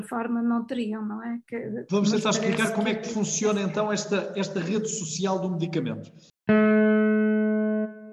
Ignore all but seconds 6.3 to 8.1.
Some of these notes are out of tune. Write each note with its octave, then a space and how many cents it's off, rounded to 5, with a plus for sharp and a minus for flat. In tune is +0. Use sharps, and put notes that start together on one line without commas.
A3 -45